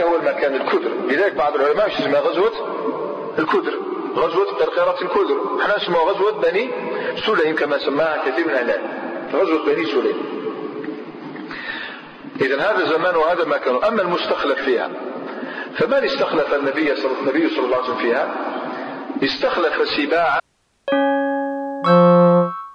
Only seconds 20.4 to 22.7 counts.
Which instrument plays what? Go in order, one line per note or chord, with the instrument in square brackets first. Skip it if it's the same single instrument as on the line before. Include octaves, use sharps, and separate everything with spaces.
[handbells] C#4 C#5
[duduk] F3 [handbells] C#6 E6 G6